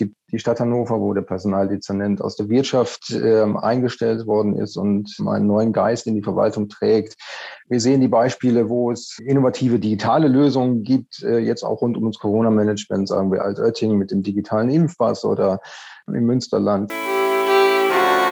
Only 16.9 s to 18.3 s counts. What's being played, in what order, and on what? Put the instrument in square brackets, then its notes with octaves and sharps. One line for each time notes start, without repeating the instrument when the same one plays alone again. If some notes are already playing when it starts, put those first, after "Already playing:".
Already playing: [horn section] A3 C#4 E4
[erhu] G4
G4
[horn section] F#2 D3 F3 A3 D4 [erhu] F#4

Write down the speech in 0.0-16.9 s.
gibt die Stadt Hannover, wo der Personaldezernent aus der Wirtschaft äh, eingestellt worden ist und einen neuen Geist in die Verwaltung trägt. Wir sehen die Beispiele, wo es innovative digitale Lösungen gibt, äh, jetzt auch rund um das Corona-Management, sagen wir Altötting mit dem digitalen Impfpass oder im Münsterland